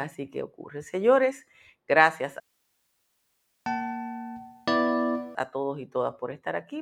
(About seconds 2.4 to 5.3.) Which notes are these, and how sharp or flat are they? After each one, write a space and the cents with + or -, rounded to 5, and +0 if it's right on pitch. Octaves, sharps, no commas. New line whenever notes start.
A#3 +0 F#5 +40 A5 +0
B3 +0 E4 +0 D5 +0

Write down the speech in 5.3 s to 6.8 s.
a todos y todas por estar aquí,